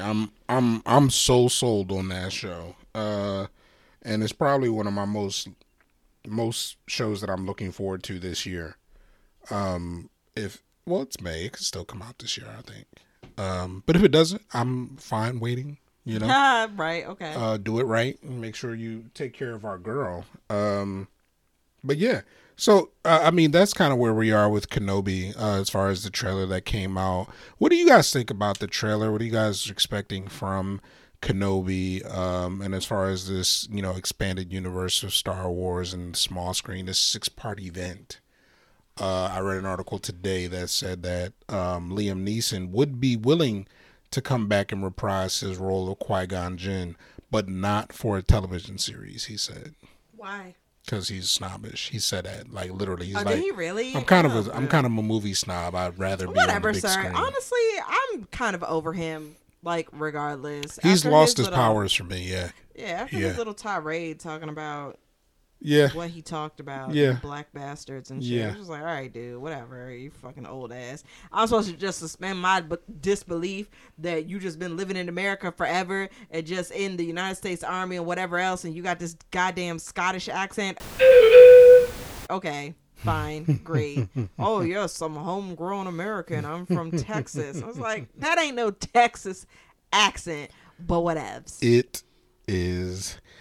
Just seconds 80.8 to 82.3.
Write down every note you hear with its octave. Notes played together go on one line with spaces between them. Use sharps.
C5
B4
A4
B4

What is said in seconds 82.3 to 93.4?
Okay. Fine, great. oh yes, I'm a homegrown American. I'm from Texas. I was like, that ain't no Texas accent, but whatevs. it is